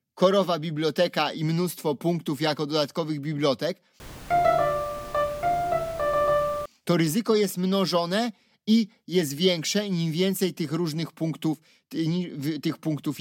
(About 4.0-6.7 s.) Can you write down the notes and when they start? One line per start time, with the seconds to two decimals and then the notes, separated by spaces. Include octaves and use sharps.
4.30 F5
4.45 E5
4.58 D5
5.14 D5
5.43 F5
5.72 E5
5.99 D5
6.13 D5
6.28 D5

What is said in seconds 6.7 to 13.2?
to ryzyko jest mnożone i jest większe, im więcej tych różnych punktów, tych punktów